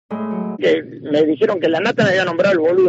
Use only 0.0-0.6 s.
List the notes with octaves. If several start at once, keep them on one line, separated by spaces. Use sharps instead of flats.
A2 G#3
F#3